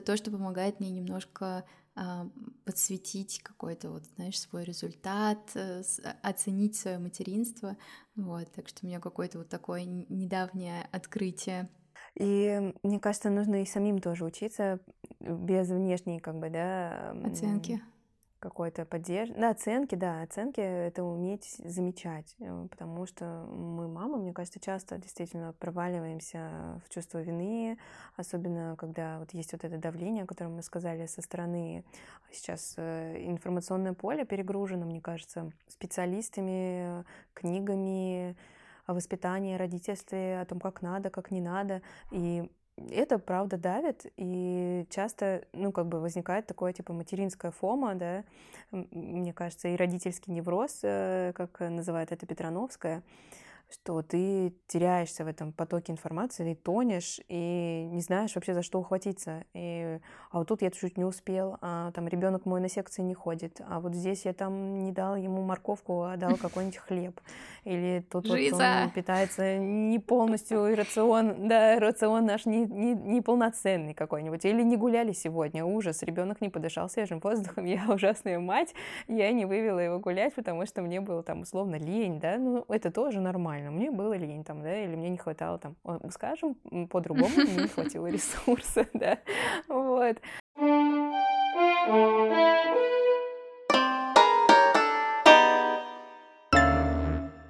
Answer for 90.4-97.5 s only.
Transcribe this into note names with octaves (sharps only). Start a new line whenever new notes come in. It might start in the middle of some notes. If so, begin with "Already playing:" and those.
D4
G5
F4
A3
E4
B4
C4 D5
G#4 A#4 B4 A#5
G4 A#4 C#5
D4 A4
B3 D#4 G4 G#4 D5
D#2 D3 A#3 C#4 E5 F5 E6 A6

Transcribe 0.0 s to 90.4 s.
то, что помогает мне немножко э, подсветить какой-то, вот, знаешь, свой результат, э, оценить свое материнство, вот, так что у меня какое-то вот такое недавнее открытие. И мне кажется, нужно и самим тоже учиться без внешней, как бы, да... Оценки какой-то поддержки. Да, оценки, да, оценки— это уметь замечать, э, потому что мы, мамы, мне кажется, часто действительно проваливаемся в чувство вины, особенно когда вот есть вот это давление, о котором мы сказали со стороны. Сейчас э, информационное поле перегружено, мне кажется, специалистами, книгами, о воспитании, родительстве, о том, как надо, как не надо. И это правда давит, и часто, ну, как бы возникает такое, типа, материнская фома, да, мне кажется, и родительский невроз, э, как называет это Петрановская, что ты теряешься в этом потоке информации, ты тонешь и не знаешь вообще за что ухватиться. И, а вот тут я чуть не успел, а там ребенок мой на секции не ходит, а вот здесь я там не дал ему морковку, а дал какой-нибудь хлеб. Или тут вот он питается не полностью, рацион, да, рацион наш не, не, не полноценный какой-нибудь. Или не гуляли сегодня, ужас, ребенок не подышал свежим воздухом, я ужасная мать, я не вывела его гулять, потому что мне было там условно лень, да, ну это тоже нормально нормально. Мне было лень там, да, или мне не хватало там, скажем, по-другому, мне не хватило ресурса, да, вот.